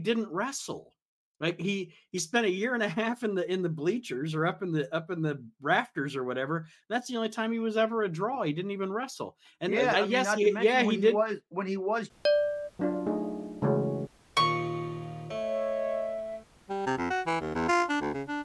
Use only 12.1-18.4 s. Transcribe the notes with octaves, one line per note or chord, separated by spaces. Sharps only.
D5
F#3 D4 F4
A3 D#4 G#4
C#3 E3 G#3 A3 C#4 F#4
D#2 A#2 F3 C#6
A3 C#5 D#5 E5
G3
C3
F2
F#4
E3
D#2
E2
F4
D4
D2
C#3
D4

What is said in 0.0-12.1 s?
didn't wrestle. Like he he spent a year and a half in the in the bleachers or up in the up in the rafters or whatever. That's the only time he was ever a draw. He didn't even wrestle. And yeah, uh, I mean, yes, he, yeah, when he did was when he was